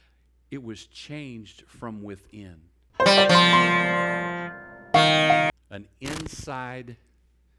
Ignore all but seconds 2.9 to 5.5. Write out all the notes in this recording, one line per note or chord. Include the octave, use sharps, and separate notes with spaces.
C5
G3
D5
F3
C6
C6
D#3 F5
F5